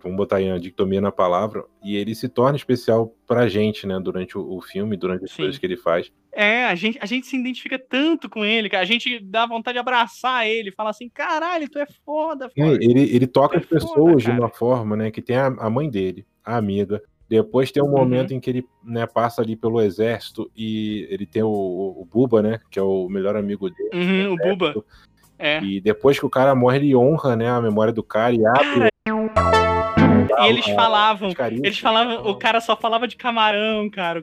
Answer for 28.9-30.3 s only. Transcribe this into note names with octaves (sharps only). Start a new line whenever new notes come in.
A3
F2 E5 C#6 E6
A4
G2 E3 A3 C4
G#3 B3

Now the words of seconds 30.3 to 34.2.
Cara, e eles a, falavam, eles falavam, o cara só falava de camarão, cara, o